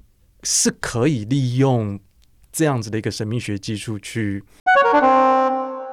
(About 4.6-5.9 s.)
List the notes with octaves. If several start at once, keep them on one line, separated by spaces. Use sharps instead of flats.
F#5
C#5
A#4
D4
C4